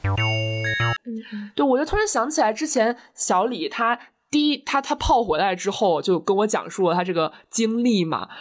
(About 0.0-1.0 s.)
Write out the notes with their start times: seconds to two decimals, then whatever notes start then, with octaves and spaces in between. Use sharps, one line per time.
0.04 G2
0.18 A2 C#7 F7
0.64 G#6 A#6
0.80 A#2 E6 F7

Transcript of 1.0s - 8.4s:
嗯，对，我就突然想起来，之前小李他第一他他泡回来之后，就跟我讲述了他这个经历嘛。